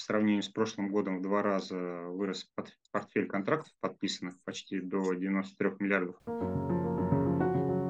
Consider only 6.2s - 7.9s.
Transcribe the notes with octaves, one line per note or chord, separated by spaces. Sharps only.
A#3
F#2
C#3
F3
A#3
F#2
C#3
F3
F#4
C#3
F#3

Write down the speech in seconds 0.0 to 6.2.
сравнению с прошлым годом в два раза вырос портфель контрактов подписанных почти до 93 миллиардов